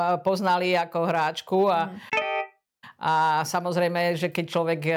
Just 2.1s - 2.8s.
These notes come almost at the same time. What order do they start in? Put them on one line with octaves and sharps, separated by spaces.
A4 D#5 G4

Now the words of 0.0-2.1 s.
poznali ako hráčku a, mm.